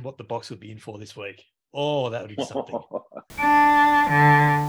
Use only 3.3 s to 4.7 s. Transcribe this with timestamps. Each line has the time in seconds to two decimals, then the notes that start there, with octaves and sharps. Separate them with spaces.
3.41 D4
4.10 D3